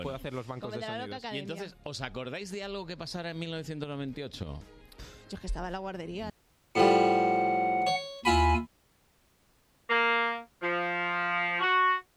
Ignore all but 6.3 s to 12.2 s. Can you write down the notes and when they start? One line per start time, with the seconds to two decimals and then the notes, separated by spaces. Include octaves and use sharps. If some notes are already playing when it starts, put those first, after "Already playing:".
6.76 A2 F3 G3 F#5
7.87 C#5
8.25 D#2 E4 F4 G#5 B5
9.89 A#3
10.62 F3
11.61 F#4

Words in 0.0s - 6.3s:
puedo hacer los bancos Como de la Loca sonidos. Y entonces, ¿os acordáis de algo que pasara en 1998? Yo es que estaba en la guardería.